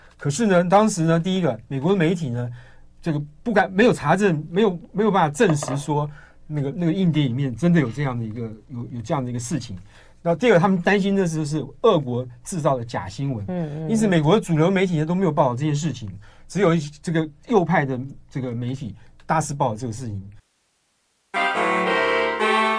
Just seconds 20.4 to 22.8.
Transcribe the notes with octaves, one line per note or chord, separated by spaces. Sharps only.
G3 C4 D#4 G4 F5
A2 E3 F#3
D2 A3 E4 G4 A#4 C5
A3 G4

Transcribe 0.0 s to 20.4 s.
可是呢，当时呢，第一个，美国的媒体呢，这个不敢没有查证，没有没有办法证实说那个那个硬碟里面真的有这样的一个有有这样的一个事情。那第二个，他们担心的是是俄国制造的假新闻。嗯嗯。因此，美国的主流媒体呢都没有报道这件事情，只有这个右派的这个媒体大肆报道这个事情。